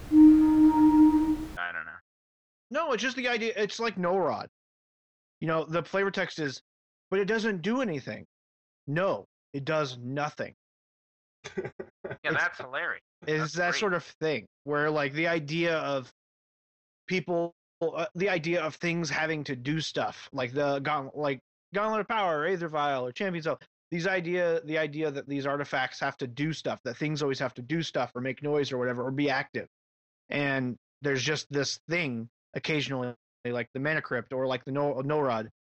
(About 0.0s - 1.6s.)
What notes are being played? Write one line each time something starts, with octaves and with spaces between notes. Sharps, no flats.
D#4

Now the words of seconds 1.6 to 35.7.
I don't know. No, it's just the idea. It's like no rod. You know, the flavor text is, but it doesn't do anything. No, it does nothing. Yeah, that's hilarious. It's That's that great. sort of thing where like the idea of people, uh, the idea of things having to do stuff like the gauntlet, like Gauntlet of Power, or Aether Vial, or Champions of these idea, the idea that these artifacts have to do stuff, that things always have to do stuff or make noise or whatever or be active, and there's just this thing occasionally, like the Mana Crypt or like the No Norod,